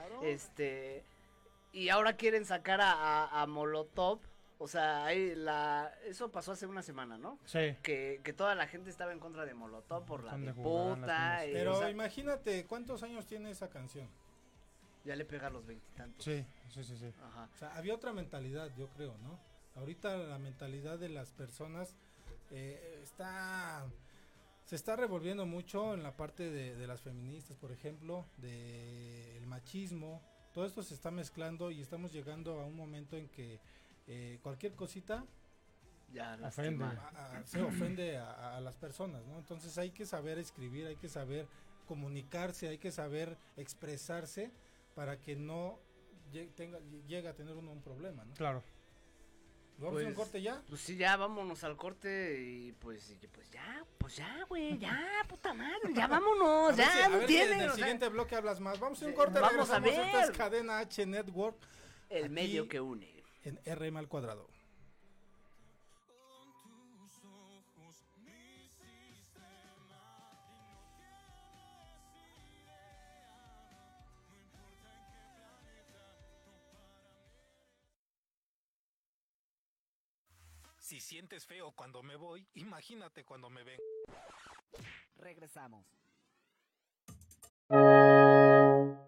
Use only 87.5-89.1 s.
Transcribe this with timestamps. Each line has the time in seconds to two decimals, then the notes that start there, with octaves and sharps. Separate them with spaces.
87.73 C#3 D#5 G#5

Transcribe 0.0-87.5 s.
este y ahora quieren sacar a, a, Molotov, o sea, ahí la eso pasó hace una semana, ¿no? Sí. Que, que toda la gente estaba en contra de Molotov por la puta. Pero imagínate cuántos años tiene esa canción ya le pega a los veintitantos. Sí, sí, sí, sí. O sea, había otra mentalidad, yo creo, ¿no? Ahorita la mentalidad de las personas eh, está se está revolviendo mucho en la parte de, las feministas, por ejemplo, del machismo. Todo esto se está mezclando y estamos llegando a un momento en que eh, cualquier cosita ya ofende. se ofende a, las personas, ¿no? Entonces hay que saber escribir, hay que saber comunicarse, hay que saber expresarse para que no tenga, llegue a tener uno un problema, ¿no? Claro. ¿Vamos a un pues, corte ya? Pues sí, ya vámonos al corte y pues, pues ya, pues ya, güey, ya, puta madre, ya vámonos, ya, no tiene. en el siguiente bloque hablas más. Vamos a un corte, vamos a ver. Esta es Cadena H Network. El medio que une. En RM al cuadrado. Si sientes feo cuando me voy, imagínate cuando me ven. Regresamos.